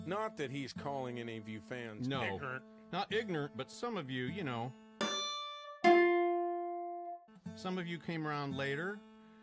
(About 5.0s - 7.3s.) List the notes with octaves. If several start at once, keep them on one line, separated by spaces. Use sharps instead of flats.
D5
F4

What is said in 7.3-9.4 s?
some of you came around later.